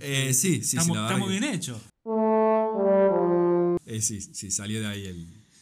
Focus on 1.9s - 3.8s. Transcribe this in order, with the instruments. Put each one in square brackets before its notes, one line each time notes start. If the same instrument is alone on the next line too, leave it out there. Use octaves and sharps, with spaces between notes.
[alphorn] A3
G3
F3